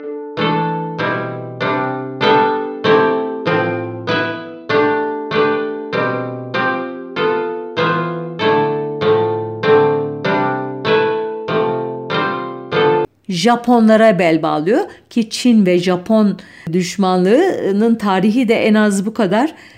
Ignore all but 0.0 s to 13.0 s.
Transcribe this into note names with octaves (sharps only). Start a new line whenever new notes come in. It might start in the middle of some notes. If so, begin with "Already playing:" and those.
Already playing: D4 A4
E3 A3 D4 A4
B2 G3 C4 E4
C3 G3 D4
G3 B3 D4 A4 E5
A3 C4 E4 G4
A2 F3 C4
B3 E4 B4 E5
A3 D4 G4
A3 D4 G4 B4
B2 G3 C4
F3 C4 G4
B3 F4 A4
E3 B3 F4 C5 E5
D3 A3 E4 A4
A2 F3 A3
D3 A3 C4
C3 G3 D4
A3 E4 B4 E5
C3 F3 A3
G3 C4 F4 C5
D3 F3 B3 F4 A4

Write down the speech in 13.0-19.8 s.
Japonlara bel bağlıyor ki Çin ve Japon düşmanlığının tarihi de en az bu kadar